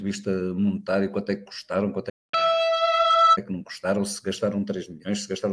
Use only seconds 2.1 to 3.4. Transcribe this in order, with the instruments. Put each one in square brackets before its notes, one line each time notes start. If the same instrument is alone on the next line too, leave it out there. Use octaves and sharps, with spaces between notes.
[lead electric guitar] E5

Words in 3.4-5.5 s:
é que não custaram, se gastaram 3 milhões, se gastaram